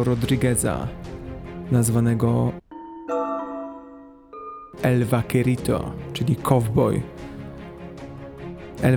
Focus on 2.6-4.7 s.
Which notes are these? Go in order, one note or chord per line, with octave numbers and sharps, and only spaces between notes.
E4
C#4 B4 E5 A5 D6 E6
F4
A4